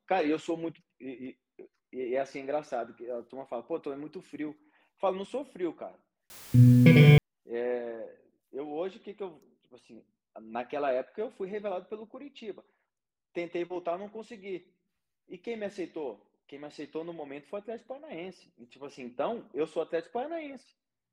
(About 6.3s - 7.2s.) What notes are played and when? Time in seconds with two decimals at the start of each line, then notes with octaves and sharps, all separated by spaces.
6.54 B2
6.86 E3
6.96 D3